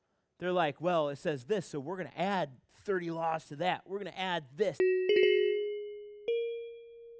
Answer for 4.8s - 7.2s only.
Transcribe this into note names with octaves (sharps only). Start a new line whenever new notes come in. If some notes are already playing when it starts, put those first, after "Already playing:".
Already playing: F#4
G#4
F#4
G#4
A#4